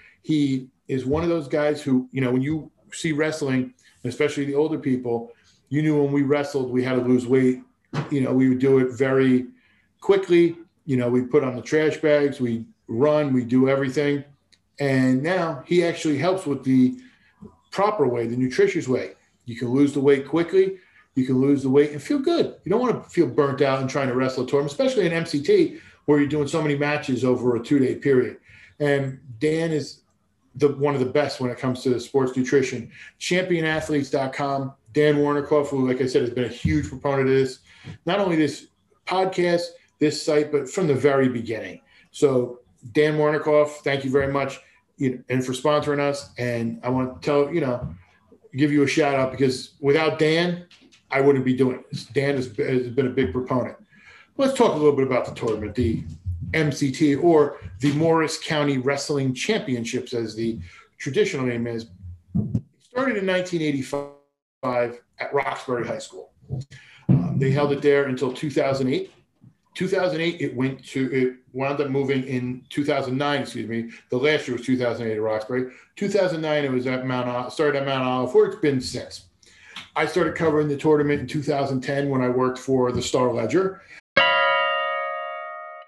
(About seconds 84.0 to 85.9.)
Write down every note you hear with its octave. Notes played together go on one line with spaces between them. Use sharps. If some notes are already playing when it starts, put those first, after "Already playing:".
C#5 D#5 F5 B5